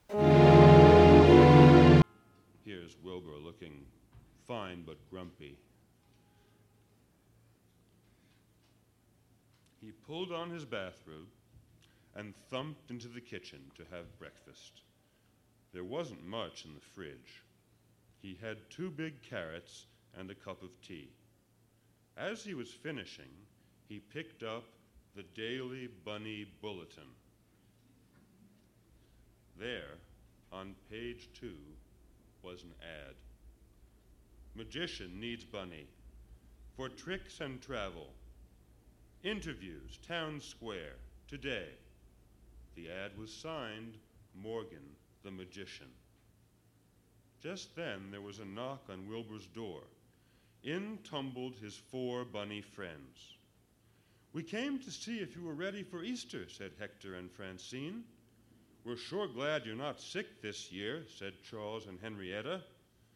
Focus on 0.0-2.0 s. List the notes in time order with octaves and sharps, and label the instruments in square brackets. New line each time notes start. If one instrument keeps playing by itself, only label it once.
[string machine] E2 D3 F4 [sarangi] G#3
[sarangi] B3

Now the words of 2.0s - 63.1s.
Here's Wilbur looking fine but grumpy. He pulled on his bathrobe and thumped into the kitchen to have breakfast. There wasn't much in the fridge. He had two big carrots and a cup of tea. As he was finishing, he picked up the Daily Bunny Bulletin. There, on page two, was an ad. Magician needs bunny for tricks and travel. Interviews, Town Square, today. The ad was signed Morgan the Magician. Just then there was a knock on Wilbur's door. In tumbled his four bunny friends. We came to see if you were ready for Easter, said Hector and Francine. We're sure glad you're not sick this year, said Charles and Henrietta.